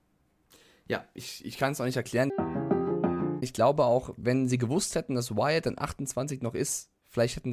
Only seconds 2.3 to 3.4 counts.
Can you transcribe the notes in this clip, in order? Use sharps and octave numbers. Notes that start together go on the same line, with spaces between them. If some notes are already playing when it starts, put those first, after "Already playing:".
Already playing: G4
E2
C#3 E3
F2 G4
D3 F3 G#4
F2
D3 F3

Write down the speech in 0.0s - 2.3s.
Ja, ich, ich kann es auch nicht erklären.